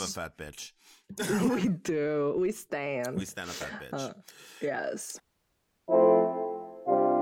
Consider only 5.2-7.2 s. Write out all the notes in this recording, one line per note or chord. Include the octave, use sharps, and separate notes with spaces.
F3 A3 C4 E4
C3 G3 D4 F4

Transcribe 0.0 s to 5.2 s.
a oss. fat bitch. We do, we stand. We stand a fat bitch. Yes.